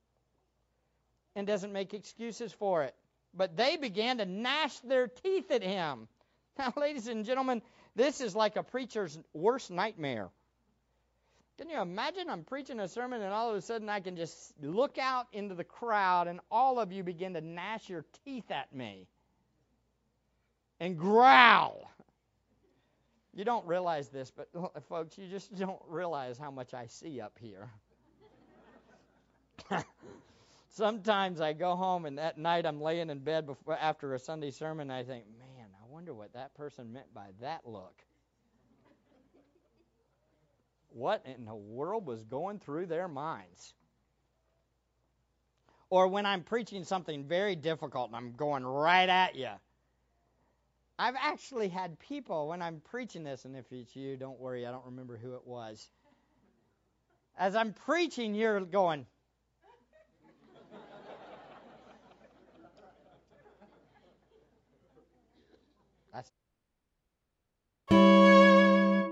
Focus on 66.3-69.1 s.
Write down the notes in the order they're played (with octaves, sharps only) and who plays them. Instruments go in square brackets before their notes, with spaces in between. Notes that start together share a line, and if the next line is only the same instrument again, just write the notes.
[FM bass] G3 [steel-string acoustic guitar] E4 [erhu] C#5